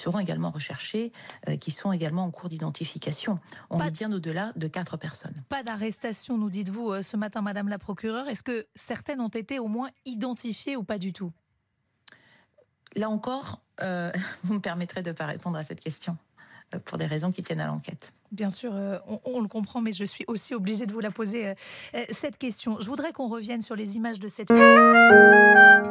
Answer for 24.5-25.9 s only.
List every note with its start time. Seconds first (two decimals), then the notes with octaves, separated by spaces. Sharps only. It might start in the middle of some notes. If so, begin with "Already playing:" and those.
Already playing: A#3
24.59 C#5
24.77 D#5
24.94 F5
25.10 G#3 G5
25.33 G#5
25.55 G5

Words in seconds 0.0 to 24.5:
seront également recherchées, qui sont également en cours d'identification. On est bien au-delà de quatre personnes. Pas d'arrestation, nous dites-vous ce matin, Madame la procureure. Est-ce que certaines ont été au moins identifiées ou pas du tout? Là encore, euh, vous me permettrez de ne pas répondre à cette question euh, pour des raisons qui tiennent à l'enquête. Bien sûr, euh, on, le comprend, mais je suis aussi obligée de vous la poser cette question. Je voudrais qu'on revienne sur les images de cette